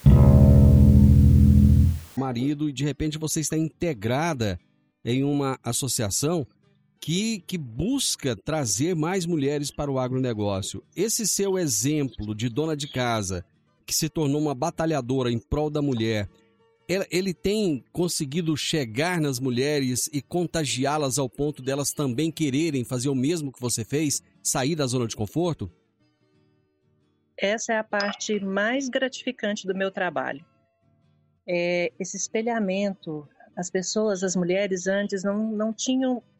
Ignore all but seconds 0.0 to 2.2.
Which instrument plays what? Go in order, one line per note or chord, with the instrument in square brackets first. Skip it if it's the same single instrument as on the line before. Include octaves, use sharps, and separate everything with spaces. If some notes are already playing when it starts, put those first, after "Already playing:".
[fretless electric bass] E1 C#2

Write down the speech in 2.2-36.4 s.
marido, e de repente você está integrada em uma associação que, que busca trazer mais mulheres para o agronegócio. Esse seu exemplo de dona de casa, que se tornou uma batalhadora em prol da mulher, ele- tem conseguido chegar nas mulheres e contagiá-las ao ponto delas também quererem fazer o mesmo que você fez, sair da zona de conforto? Essa é a parte mais gratificante do meu trabalho. É esse espelhamento. As pessoas, as mulheres antes não, não tinham,